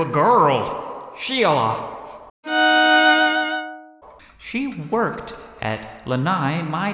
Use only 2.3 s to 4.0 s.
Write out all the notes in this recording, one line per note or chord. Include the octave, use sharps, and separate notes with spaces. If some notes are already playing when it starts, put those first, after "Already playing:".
D#4 F#5